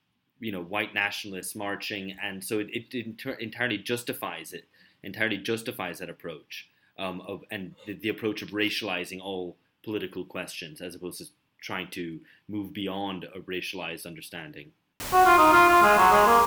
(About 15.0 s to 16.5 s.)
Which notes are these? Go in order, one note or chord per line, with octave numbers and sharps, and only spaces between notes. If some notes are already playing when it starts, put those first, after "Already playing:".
F#4
F4
D#4
F4
F4
G#3
F#3
G#3
A#3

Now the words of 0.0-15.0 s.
you know white nationalists marching, and so it, it inter- entirely justifies it. Entirely justifies that approach um, of and the, the approach of racializing all political questions as opposed to trying to move beyond a racialized understanding.